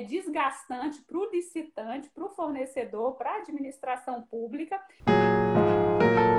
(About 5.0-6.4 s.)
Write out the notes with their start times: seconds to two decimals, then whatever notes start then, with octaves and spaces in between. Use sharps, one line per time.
5.07 A#2 F#3 G#4
5.55 G#2 F3 G#3
6.00 A#2 F#3 A#4
6.17 A4